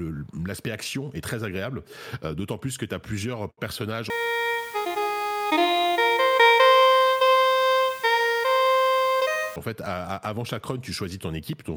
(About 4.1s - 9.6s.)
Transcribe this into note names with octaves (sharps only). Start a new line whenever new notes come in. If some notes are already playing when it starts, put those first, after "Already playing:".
Already playing: A#4
G#4
F4
G#4
D#4
F4
A#4
C5
A#4
C5
C5
A#4
C5
C5
D#5